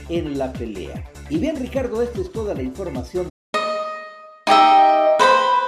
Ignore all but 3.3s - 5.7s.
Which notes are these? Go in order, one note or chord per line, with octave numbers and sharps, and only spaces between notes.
D#5
D#4 G4 D#5 E5
B4 C5 A#5 B5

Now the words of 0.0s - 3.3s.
en la pelea. Y bien Ricardo, esta es toda la información